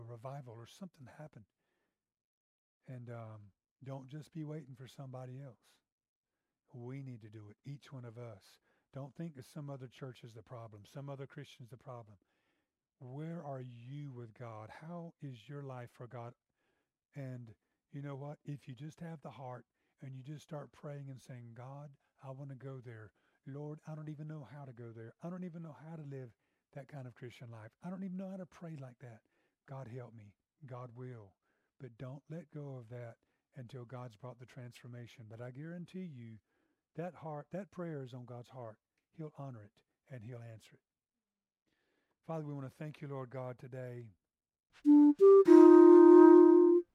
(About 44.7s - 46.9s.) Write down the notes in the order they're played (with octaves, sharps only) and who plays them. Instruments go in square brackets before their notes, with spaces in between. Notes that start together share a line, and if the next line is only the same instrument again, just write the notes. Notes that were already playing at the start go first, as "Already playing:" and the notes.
[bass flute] D4
G4
[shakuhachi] D#4 [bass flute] F4